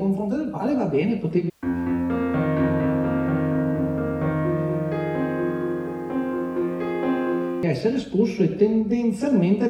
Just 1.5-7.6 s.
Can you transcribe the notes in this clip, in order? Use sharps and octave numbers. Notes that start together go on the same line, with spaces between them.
F2
F2
A#3
D#3
F2
F2
A#3
D#3
F2
F2
A#3
D#3
F3
F3
G#4
C4
F3
F3
G#4
C4
F3
F3
G#4
C4
F3